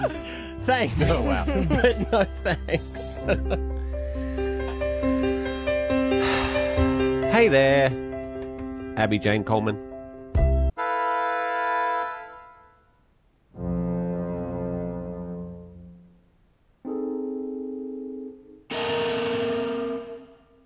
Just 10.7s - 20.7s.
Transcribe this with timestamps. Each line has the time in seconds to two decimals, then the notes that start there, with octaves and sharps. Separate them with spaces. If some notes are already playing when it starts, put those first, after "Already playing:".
10.78 E4 A4 B4 F5
13.55 B1 F2
16.85 C4 D#4 G#4 A4
18.71 C4 A4 A#4 D#5 E5 A5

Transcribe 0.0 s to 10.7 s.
problem. Thanks. Oh, wow. but no thanks. Hey there, Abby Jane Coleman.